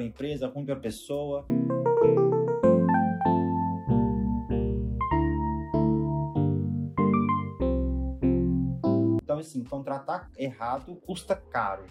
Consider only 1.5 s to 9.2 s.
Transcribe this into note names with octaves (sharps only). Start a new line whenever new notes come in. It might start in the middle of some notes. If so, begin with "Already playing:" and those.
Already playing: C3 E3 A#3 E4
C5
A#4
A#4
C3 E3 A#3 E4 A4
G4
A4
A#4
G2 F3 A3 C4 C5
A5
G5
G5
G2 F3 A3 C4 A5
C2 A#2 G3 A#3
C2 A#2 G3 A#3
C6
D2 D3 A3 E4 A#5
D2 D3 A3 E4
G2 D3 G3 A#3
G2 D3 G3 A#3 C6
D6
C6
C2 C3 F3 C4
C2 C3 F3 C4
A2 G3 C4 E4